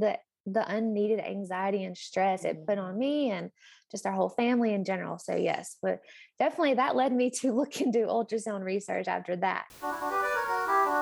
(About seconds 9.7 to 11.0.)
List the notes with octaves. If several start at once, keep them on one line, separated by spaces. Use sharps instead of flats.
D4 F#4
E4
D4 F#4
G4 B4
B4 D5
A#4 C#5
F#4 A#4
E4 G4
D4 F#4